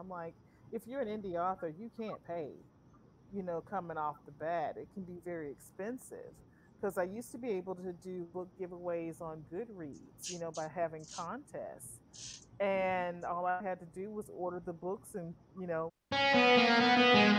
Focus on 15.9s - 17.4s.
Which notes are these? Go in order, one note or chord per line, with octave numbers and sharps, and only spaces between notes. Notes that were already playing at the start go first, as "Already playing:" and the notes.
C#4
B3
A#3
B3
B3
G#3